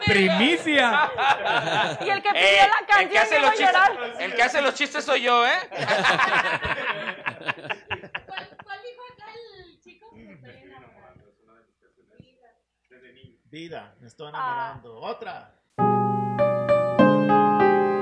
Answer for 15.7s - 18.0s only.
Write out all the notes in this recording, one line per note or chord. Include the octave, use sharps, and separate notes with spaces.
B2 G3 G#4
D5
D5
D3 G#3 C5
G#4
G4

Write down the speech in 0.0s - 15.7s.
Primicia. Y el que pidió Eh, la el, que canción hace iba a los chistes, llorar. el que hace los chistes soy yo, ¿eh? ¿Cuál, cuál dijo acá el chico? Me estoy enamorando. Vida, me estoy Ah. enamorando. Otra.